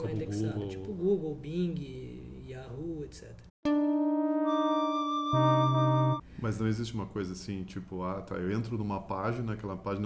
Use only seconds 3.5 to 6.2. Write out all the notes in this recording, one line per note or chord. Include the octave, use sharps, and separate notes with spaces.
D4 D#4
D6
C3 D#4
D#4